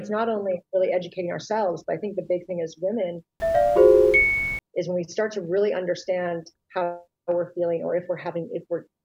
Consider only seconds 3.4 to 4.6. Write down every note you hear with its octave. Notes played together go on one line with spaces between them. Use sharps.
E5
D5 F5
F4 F#4 G#4 C5
C#7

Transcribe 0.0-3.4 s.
it's not only really educating ourselves but i think the big thing as women